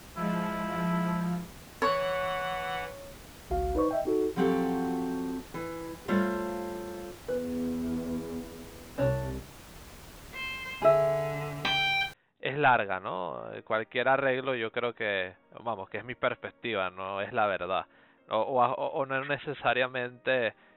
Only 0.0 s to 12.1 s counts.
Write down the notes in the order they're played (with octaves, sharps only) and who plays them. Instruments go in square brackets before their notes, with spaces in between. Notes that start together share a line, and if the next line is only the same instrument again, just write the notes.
[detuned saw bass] F3 [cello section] G#3 [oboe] E4
[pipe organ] E3 F#5 [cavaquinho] C#5
[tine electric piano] G#1 C#2 F#4 F5
D#4 B4 C5 D5 C#6
D#5 E5 G5
D#4 F#4 A4
[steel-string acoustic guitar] F3 F#3 C4 F#4 G4 A4
E3
G3 A3 F4 C5 C#5 F5
[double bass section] E2 [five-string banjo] B4
[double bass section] C2 C3 [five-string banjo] D4 C#5
[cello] C5
[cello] D3 [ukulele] G#4 E5
[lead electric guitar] G5